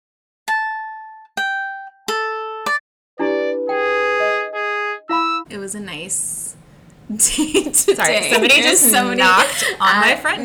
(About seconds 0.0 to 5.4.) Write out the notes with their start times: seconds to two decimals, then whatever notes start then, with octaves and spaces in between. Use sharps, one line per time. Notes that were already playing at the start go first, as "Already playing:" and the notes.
0.48 A5
1.37 G5
2.08 A4
2.66 D5
3.19 D4 E4 G4 B4 D5
3.69 G#4 G5
4.20 D#5
4.55 G#4
5.09 E4 F5 B5 E6